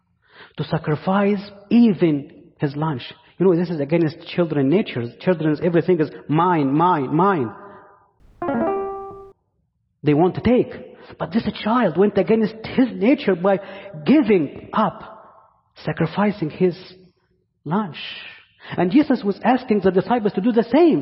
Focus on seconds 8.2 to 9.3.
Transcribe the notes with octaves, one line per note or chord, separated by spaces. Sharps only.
F4
C#4
A#3
E4
G4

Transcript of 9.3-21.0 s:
They want to take. But this child went against his nature by giving up, sacrificing his lunch. And Jesus was asking the disciples to do the same.